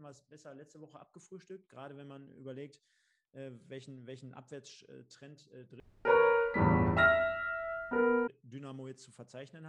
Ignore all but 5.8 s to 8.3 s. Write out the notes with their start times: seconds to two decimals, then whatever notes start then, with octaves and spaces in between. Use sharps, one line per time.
6.05 A#4 B4 C#5 A#5
6.54 G1 E2 A2 G3 B6
6.97 E5 F6 A#6
7.91 B3 A#4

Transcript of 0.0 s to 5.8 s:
wir es besser letzte Woche abgefrühstückt, gerade wenn man überlegt, äh, welchen, welchen Abwärtstrend äh,